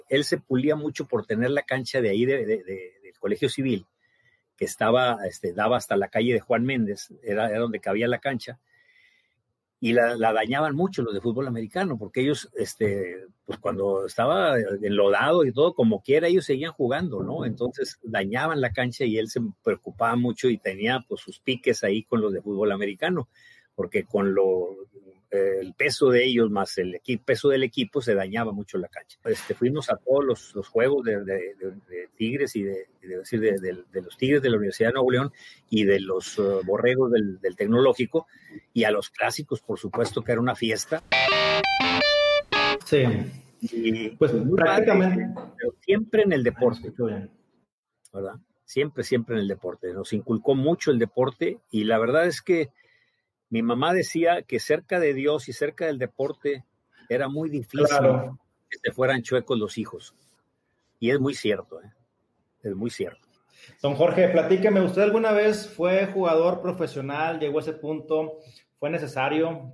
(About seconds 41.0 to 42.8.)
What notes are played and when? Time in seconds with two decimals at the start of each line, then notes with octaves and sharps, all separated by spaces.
41.13 E5 G5
41.28 G4 D#5
41.64 G5
41.81 C4 A4
42.01 D5
42.53 D4 G#4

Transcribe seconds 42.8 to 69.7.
Sí. Y, pues prácticamente. siempre en el deporte. ¿Verdad? Siempre, siempre en el deporte. Nos inculcó mucho el deporte y la verdad es que mi mamá decía que cerca de Dios y cerca del deporte era muy difícil que se fueran chuecos los hijos. Y es muy cierto, ¿eh? es muy cierto. Don Jorge, platíqueme, ¿usted alguna vez fue jugador profesional, llegó a ese punto, fue necesario?